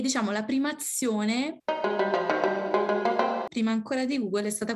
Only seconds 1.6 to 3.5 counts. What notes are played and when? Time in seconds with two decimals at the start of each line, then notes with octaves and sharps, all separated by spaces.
1.68 D#4
1.84 G#3
1.99 G3
2.14 F3
2.30 D#3
2.44 G3
2.74 G#3
2.89 G#3
3.05 A#3
3.19 C4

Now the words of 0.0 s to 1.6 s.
diciamo la prima azione,